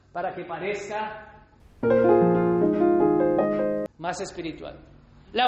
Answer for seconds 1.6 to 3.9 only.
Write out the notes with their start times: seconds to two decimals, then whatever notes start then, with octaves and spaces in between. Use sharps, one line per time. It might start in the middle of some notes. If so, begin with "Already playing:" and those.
1.83 A#2 A#4
1.90 C5
1.98 A#4
2.04 F4
2.09 G#4
2.21 F3
2.35 F4
2.61 G#3 D#4
2.74 D#4
2.80 F4
3.00 D#3 G#4
3.20 C5
3.38 G#3 D#5
3.59 C5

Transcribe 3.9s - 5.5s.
más espiritual. La